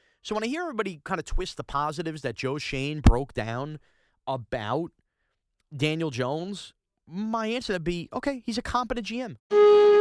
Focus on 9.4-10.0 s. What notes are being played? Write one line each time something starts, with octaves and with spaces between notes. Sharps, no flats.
G#4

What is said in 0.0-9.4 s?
So when I hear everybody kind of twist the positives that Joe Schoen broke down about Daniel Jones, my answer would be okay, he's a competent GM.